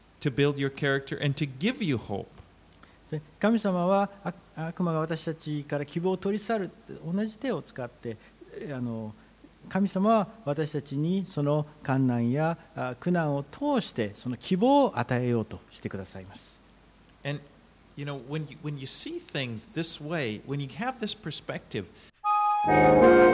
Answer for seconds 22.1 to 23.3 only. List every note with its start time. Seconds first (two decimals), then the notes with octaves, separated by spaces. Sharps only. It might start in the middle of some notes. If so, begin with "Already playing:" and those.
22.24 G#5 D#6
22.67 A#1 D#2 G#2 D#4 F#5
23.01 A#3 F4 C5 F#5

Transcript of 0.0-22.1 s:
to build your character and to give you hope. で神様は悪悪魔が私たちから希望を取り去るって同じ手を使ってえあの神様は私たちにその困難やあ苦難を通してその希望を与えようとしてくださいます And you know, when you, when you see things this way, when you have this perspective,